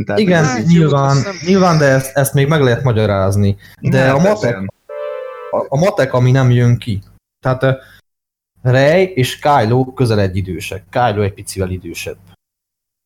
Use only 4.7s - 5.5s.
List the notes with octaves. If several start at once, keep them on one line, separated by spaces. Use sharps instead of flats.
A4 B4 C5 D5 E6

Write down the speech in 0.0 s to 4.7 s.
Tehát Igen, Hát, jó, nyilván, nem- nyilván, de ezt, ezt még meg lehet magyarázni. De Nem, a matek, nem.